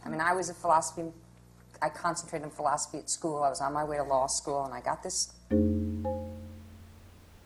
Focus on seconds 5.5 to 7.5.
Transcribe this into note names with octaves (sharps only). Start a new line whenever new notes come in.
F2 A3 D4 D#4 G#4 C5
C5 G#5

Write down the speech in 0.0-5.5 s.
I mean, I was a philosophy, I concentrated in philosophy at school. I was on my way to law school, and I got this